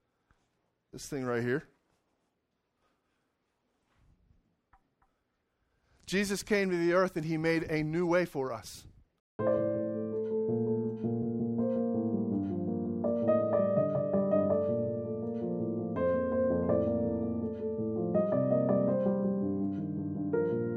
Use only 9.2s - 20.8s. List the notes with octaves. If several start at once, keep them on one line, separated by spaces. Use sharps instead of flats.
A2 C5
D5
A2 C5
A2
A3
A3
A3
A#2
A3
A3
A#2
A#2
A#2
A#3 C5
A#3
A2
G3
G2
F3
A#3
A#3
A#3 D5
A2
D#5
A#3
D5
G3
D3 D#5
D3 D5
G3 D5
G2 D#5
A3 D5
A#2
A#2
A3
A#3
F3
A2
F3
F2 C5
A#3
A#3 C5
F2
C5
A2 D5
A#3
A2
A#3
A3
A3
A2
F3
G3 D#5
C3 D5
A#3 D#5
G3 D5
G3 C5
G3
G3
G2
G2
D#3
G2
G2
F3 A#4
A#2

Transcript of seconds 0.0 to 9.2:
This thing right here. Jesus came to the earth and he made a new way for us.